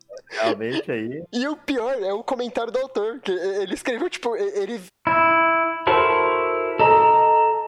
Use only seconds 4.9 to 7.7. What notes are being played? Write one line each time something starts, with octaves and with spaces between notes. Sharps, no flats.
E4
E4 F#4 A4 A#4 C5
A4 D#5 A#5